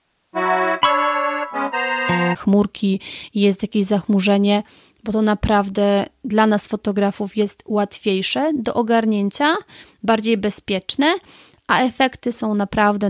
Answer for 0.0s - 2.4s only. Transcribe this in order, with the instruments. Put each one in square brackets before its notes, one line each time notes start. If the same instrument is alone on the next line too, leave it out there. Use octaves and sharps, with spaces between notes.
[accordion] F#3 E4 F#4
[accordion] D4 C#5 [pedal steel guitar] B5 C#6 E6
[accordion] G#3 B3 C#4
B3 C5 A#5
[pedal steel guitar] F3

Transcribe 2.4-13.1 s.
chmurki i jest jakieś zachmurzenie, bo to naprawdę dla nas fotografów jest łatwiejsze do ogarnięcia, bardziej bezpieczne a efekty są naprawdę,